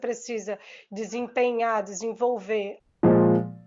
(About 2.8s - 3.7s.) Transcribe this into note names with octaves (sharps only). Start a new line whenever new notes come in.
A#2 F3 G#3